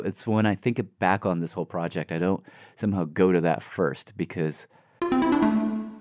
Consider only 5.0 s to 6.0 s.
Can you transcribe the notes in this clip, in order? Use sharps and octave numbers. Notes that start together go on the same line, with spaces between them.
F4
C4
E4
D4
A3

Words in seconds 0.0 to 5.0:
It's when I think back on this whole project, I don't somehow go to that first because